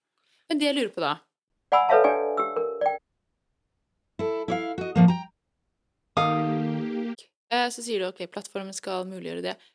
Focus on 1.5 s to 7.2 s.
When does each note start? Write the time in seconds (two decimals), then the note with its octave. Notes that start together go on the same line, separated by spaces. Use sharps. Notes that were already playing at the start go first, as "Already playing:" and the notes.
1.72 D5 F#5 G#5 B5 E6
1.89 A4 B4 C#5 E5 F5 A5
2.04 D4 G4 D5 G#5
2.37 G4 E6
2.56 A#4
2.81 D5 G5
4.19 E4 A4
4.48 E4 C#5 F5
4.78 F#4 D#5
4.96 A2 F3 A#3
5.08 G5 A#5
6.17 D#3 A#3 D#4 G4 A4 F5 D#6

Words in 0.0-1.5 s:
Men det jeg lurer på, da